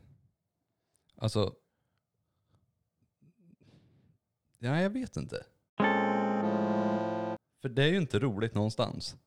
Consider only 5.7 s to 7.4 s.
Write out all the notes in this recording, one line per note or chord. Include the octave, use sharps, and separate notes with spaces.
A#2 G#3 C4 C#4 A4
A2 F3